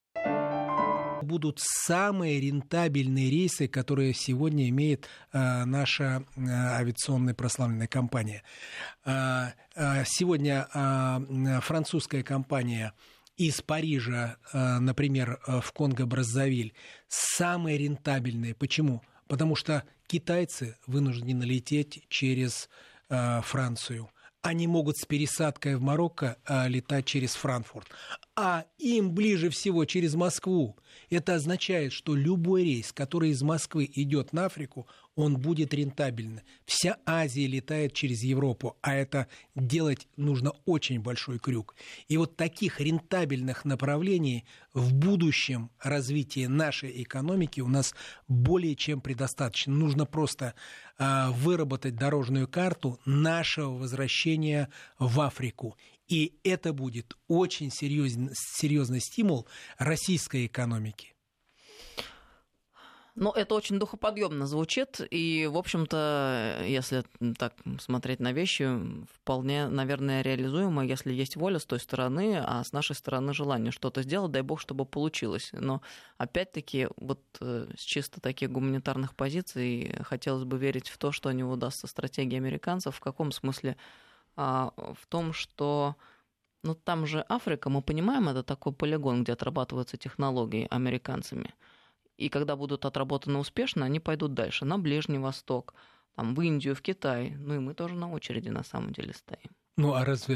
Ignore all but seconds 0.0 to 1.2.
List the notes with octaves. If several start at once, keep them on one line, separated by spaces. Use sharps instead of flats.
E5
D3 A3 D4 F5
G5
C6
D3 A3 D4 B5
B5